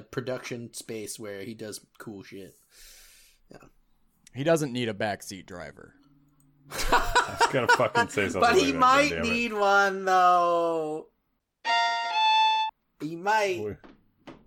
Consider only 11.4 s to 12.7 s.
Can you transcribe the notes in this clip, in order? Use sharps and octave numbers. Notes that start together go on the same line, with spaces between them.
F5 A#5
A5